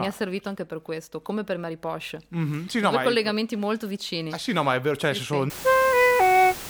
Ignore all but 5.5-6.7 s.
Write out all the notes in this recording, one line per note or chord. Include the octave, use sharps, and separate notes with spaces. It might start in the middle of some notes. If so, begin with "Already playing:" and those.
C5
B4
F#4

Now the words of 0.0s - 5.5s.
mi è servito anche per questo, come per Mary Posh. Mhm, Sì, no, Due ma è- collegamenti molto vicini. Ah, sì, no, ma è vero, cioè, Sì, senso, sì.